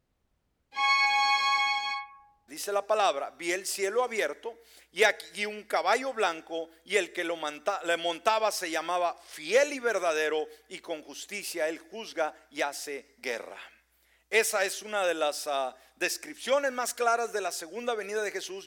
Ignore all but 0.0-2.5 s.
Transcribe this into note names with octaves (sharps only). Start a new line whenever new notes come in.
G#5 C#6